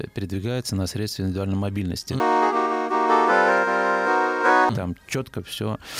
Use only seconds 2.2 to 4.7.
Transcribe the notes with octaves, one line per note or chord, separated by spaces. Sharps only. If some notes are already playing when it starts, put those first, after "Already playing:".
Already playing: A#3 D#4 F#4
G#4
A#3 D#4 F#4 G4
F#4
A#3 D#4 F#4 G4
G4 A4
G3 C4 F4 A4 B4
A#4 C5
G3 C4 F4
B3 D#4 F#4
B3 D#4 F#4 B4 C#5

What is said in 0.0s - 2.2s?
передвигается на средстве индивидуальной мобильности.